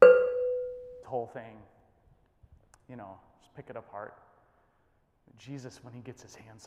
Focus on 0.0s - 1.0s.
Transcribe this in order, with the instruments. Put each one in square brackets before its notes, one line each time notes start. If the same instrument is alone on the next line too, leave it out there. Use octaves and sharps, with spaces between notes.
[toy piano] B4